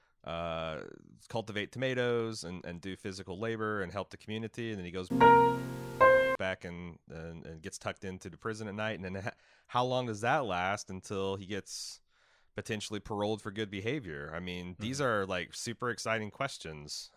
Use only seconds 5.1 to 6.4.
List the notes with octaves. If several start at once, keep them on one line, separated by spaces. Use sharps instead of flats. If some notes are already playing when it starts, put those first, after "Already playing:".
Already playing: C3 F3 A#3
A#4 A#5
C5 C6